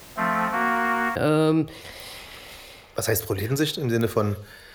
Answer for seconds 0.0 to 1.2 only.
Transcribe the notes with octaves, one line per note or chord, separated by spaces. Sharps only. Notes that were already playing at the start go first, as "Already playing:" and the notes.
F3 A3 C4
A#3 F#4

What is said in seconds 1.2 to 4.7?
Ähm. Was heißt Proletensicht im Sinne von